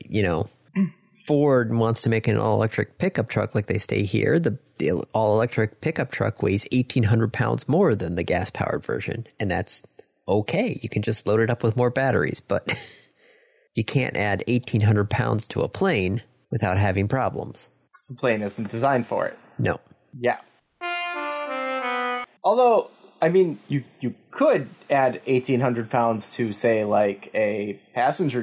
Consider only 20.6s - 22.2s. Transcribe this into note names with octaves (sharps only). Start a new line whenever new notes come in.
F4
D4
C4
B3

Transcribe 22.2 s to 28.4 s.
Although, I mean, you you could add eighteen hundred pounds to say like a passenger